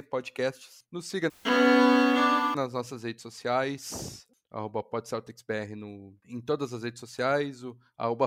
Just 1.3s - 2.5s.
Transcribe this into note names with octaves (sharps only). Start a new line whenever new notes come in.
B3 C#4
D4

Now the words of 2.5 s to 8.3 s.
nas nossas redes sociais, arroba PodCelticsBR no, em todas as redes sociais, o arroba